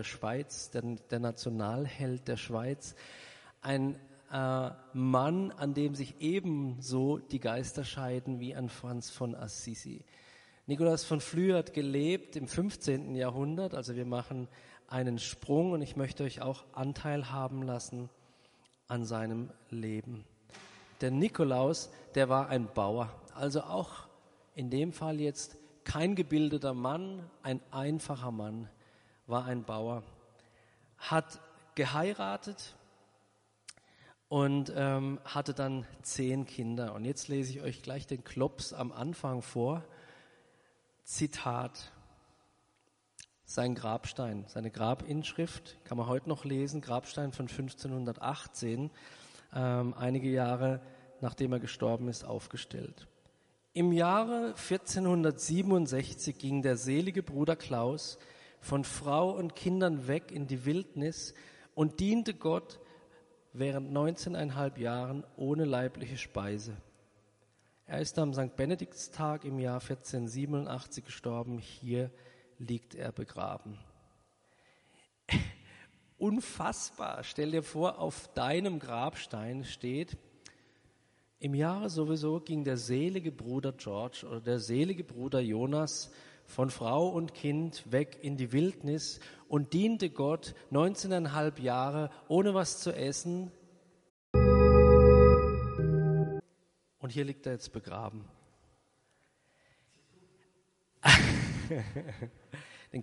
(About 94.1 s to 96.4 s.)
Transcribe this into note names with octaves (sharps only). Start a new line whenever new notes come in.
D2 B2 G3 G#4 B4 D#6
D#3 G4